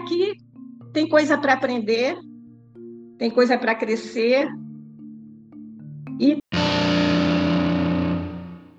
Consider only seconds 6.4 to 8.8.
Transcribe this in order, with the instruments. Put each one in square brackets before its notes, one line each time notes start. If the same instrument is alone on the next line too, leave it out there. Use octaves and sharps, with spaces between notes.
[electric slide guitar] F2 D4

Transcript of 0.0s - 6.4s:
aqui, tem coisa para aprender, tem coisa para crescer e